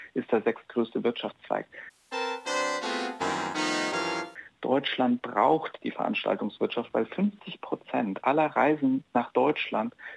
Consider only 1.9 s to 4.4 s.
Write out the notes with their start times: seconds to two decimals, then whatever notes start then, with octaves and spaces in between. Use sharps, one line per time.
2.12 C4 A#4 B4 A5
2.45 F#3 C4 D4 B4 C5
2.81 A3 B3 C4 F4 F#4 G#4
3.20 F#2 D#3 E3 G3 A#3 C4
3.55 D#3 F3 A3 B3 D#4
3.92 G2 E3 F3 C#4 A#4 F5